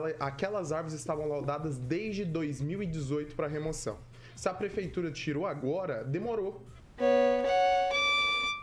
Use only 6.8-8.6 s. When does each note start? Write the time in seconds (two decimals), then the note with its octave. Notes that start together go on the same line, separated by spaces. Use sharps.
6.98 B3 C#5
7.42 C#5 F#5
7.92 D6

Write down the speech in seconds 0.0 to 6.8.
aquelas árvores estavam laudadas desde 2018 para remoção. Se a prefeitura tirou agora, demorou